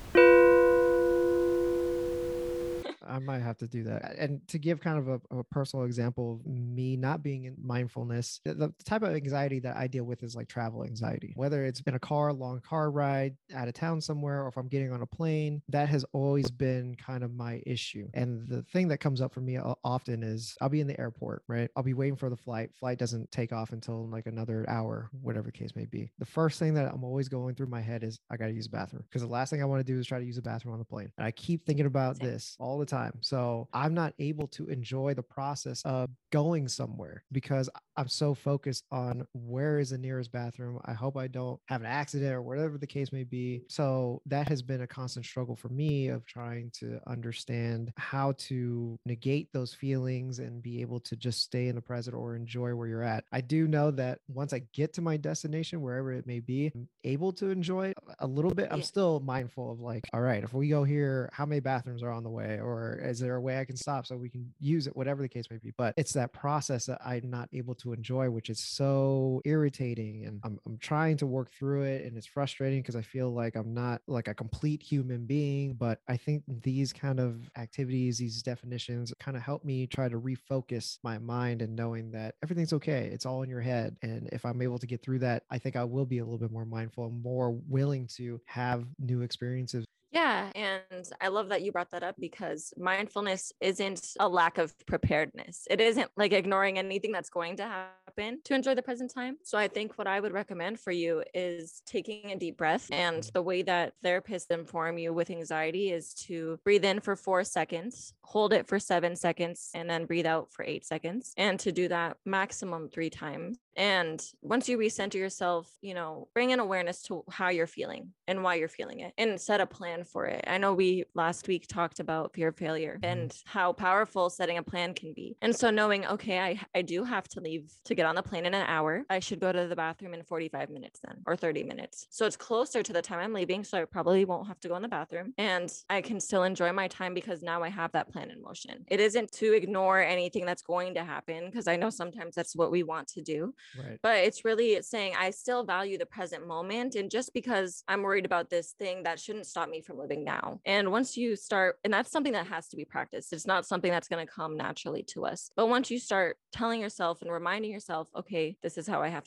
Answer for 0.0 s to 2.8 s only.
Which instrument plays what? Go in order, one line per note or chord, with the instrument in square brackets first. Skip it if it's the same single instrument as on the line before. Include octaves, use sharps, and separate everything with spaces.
[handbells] F4 B4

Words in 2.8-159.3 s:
I might have to do that. And to give kind of a, a personal example of me not being in mindfulness, the, the, type of anxiety that I deal with is like travel anxiety, whether it's in a car, long car ride, out of town somewhere, or if I'm getting on a plane, that has always been kind of my issue. And the thing that comes up for me often is I'll be in the airport, right? I'll be waiting for the flight. Flight doesn't take off until like another hour, whatever the case may be. The first thing that I'm always going through my head is I got to use a bathroom because the last thing I want to do is try to use a bathroom on the plane. And I keep thinking about Same. this all the time. So I'm not able to enjoy the process of going somewhere because I'm so focused on where is the nearest bathroom. I hope I don't have an accident or whatever the case may be. So that has been a constant struggle for me of trying to understand how to negate those feelings and be able to just stay in the present or enjoy where you're at. I do know that once I get to my destination, wherever it may be, I'm able to enjoy a little bit. I'm yeah. still mindful of like, all right, if we go here, how many bathrooms are on the way? Or is there a way I can stop so we can use it, whatever the case may be? But it's that process that I'm not able to to enjoy, which is so irritating. And I'm, I'm trying to work through it. And it's frustrating because I feel like I'm not like a complete human being. But I think these kind of activities, these definitions kind of help me try to refocus my mind and knowing that everything's okay. It's all in your head. And if I'm able to get through that, I think I will be a little bit more mindful and more willing to have new experiences yeah. And I love that you brought that up because mindfulness isn't a lack of preparedness. It isn't like ignoring anything that's going to happen to enjoy the present time. So I think what I would recommend for you is taking a deep breath. And the way that therapists inform you with anxiety is to breathe in for four seconds, hold it for seven seconds, and then breathe out for eight seconds. And to do that maximum three times. And once you recenter yourself, you know, bring an awareness to how you're feeling and why you're feeling it and set a plan for it. I know we last week talked about fear of failure mm-hmm. and how powerful setting a plan can be. And so knowing, okay, I, I do have to leave to get on the plane in an hour. I should go to the bathroom in 45 minutes then or 30 minutes. So it's closer to the time I'm leaving. So I probably won't have to go in the bathroom and I can still enjoy my time because now I have that plan in motion. It isn't to ignore anything that's going to happen because I know sometimes that's what we want to do Right. But it's really saying I still value the present moment. And just because I'm worried about this thing, that shouldn't stop me from living now. And once you start, and that's something that has to be practiced, it's not something that's going to come naturally to us. But once you start telling yourself and reminding yourself, okay, this is how I have